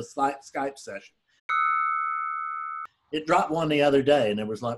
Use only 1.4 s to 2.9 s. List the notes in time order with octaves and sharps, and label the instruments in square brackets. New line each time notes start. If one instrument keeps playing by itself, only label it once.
[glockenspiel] D#6 E6 F#6 C7 C#7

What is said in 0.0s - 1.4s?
a Skype, Skype session.